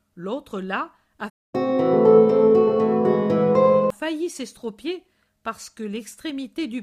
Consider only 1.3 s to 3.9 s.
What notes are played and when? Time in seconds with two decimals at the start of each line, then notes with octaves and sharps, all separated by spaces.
1.54 C4 F#4
1.79 E3
1.93 A3
2.05 A4
2.29 A3 C4
2.55 F#4
2.67 A3
2.80 E3
3.05 G#3 F#4
3.30 E3
3.55 C5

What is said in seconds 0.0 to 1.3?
l'autre là a